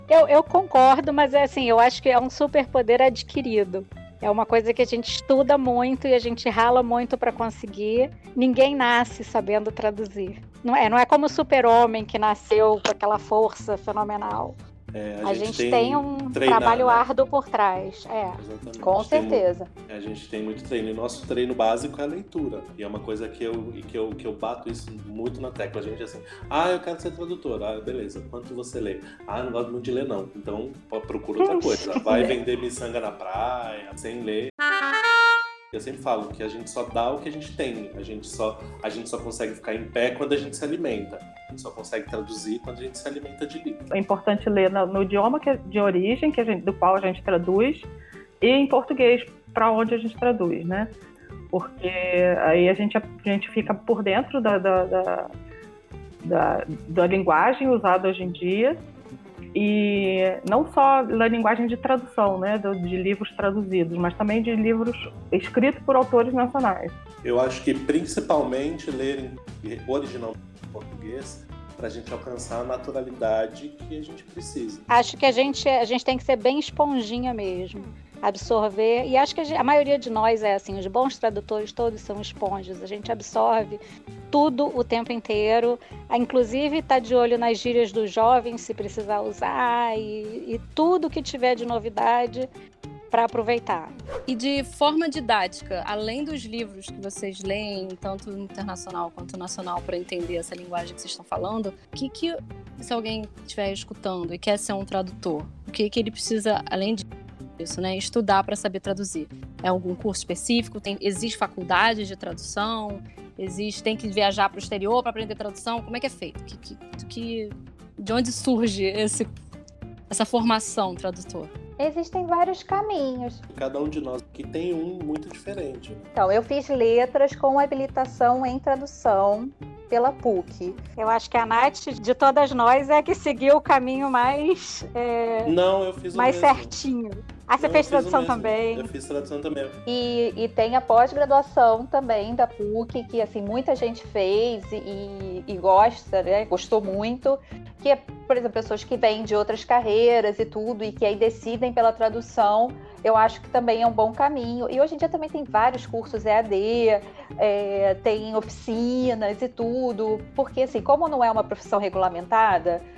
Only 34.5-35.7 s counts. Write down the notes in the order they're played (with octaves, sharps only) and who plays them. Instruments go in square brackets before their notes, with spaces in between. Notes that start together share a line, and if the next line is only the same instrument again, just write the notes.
[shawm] D4
G4
C#4
A4
A#4